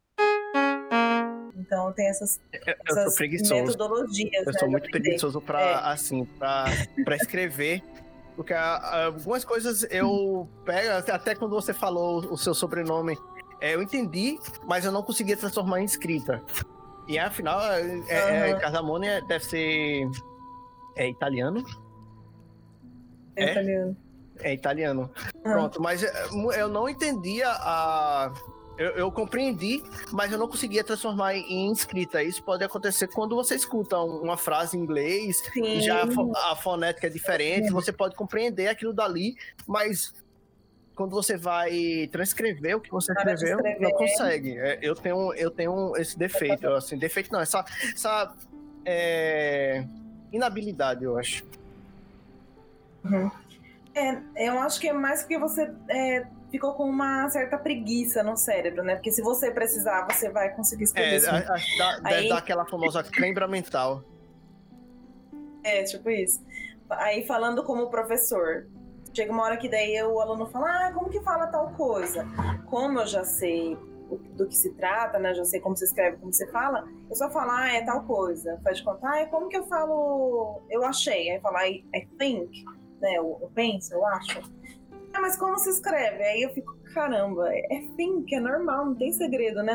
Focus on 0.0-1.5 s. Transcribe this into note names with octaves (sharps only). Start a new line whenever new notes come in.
G#4
C#4
A#3